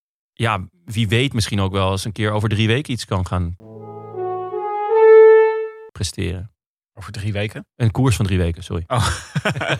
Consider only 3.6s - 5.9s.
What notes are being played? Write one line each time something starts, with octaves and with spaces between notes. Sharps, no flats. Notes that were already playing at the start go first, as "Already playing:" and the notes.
Already playing: A2 E3
G#4
F#4
G#4
A4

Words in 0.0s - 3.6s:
ja, wie weet misschien ook wel eens een keer over drie weken iets kan gaan